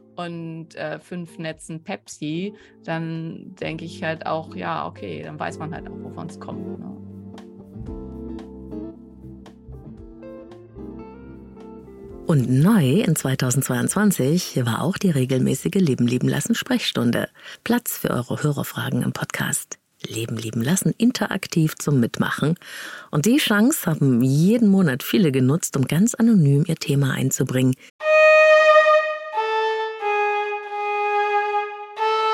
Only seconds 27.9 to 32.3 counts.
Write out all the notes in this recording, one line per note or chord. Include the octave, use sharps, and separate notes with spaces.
D#5
A4
G#4
G#4
A4